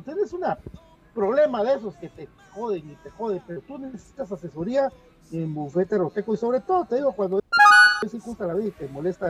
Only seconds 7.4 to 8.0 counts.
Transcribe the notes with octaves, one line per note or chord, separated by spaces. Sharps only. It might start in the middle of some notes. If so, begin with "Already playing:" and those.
F6
G#5
D#6
F#6